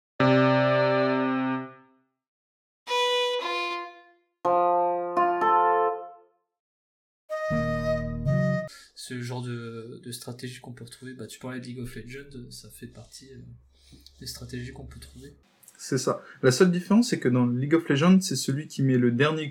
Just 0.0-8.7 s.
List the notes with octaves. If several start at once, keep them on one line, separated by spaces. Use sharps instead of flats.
C3 D5
B4
F4
F3
F4
A4
D#5
D#1 D#2 A#3
C#3 E3 F#3 D#5